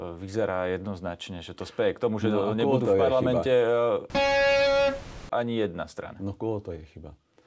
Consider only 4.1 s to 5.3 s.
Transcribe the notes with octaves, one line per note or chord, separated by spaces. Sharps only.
C#4